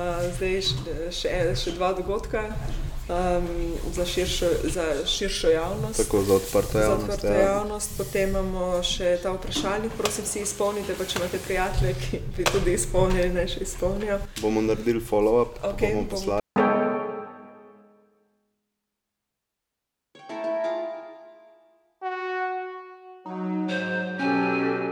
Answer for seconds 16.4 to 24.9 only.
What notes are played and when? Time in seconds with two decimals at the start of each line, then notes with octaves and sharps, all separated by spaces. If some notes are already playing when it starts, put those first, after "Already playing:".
16.56 G#3 B3 A4 C#5 G5
20.15 C#5 G5
20.29 A3 E4 A4 A#4
20.44 E4 A#4
20.64 F4 G#4 A#5 D6
22.03 F#4
23.26 F#3 D#4
23.69 G#2 F#3 C5
24.19 B2 F#3 C#4 G4 A4 G#5